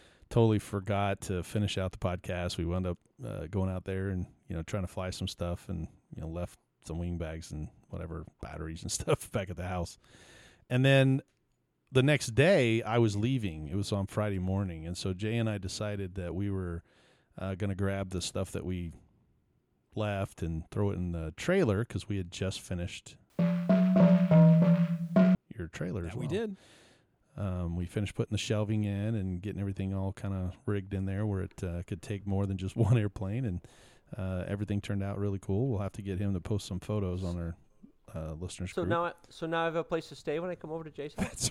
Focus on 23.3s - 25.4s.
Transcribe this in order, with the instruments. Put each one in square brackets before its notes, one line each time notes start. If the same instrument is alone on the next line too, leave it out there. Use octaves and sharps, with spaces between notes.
[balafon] F3
F#3
F#3
F3
E3
F3
F#3